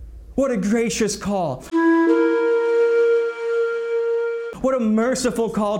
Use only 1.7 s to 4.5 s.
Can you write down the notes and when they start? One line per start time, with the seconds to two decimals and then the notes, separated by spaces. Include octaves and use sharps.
1.72 E4
2.08 A#4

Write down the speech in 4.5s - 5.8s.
What a merciful call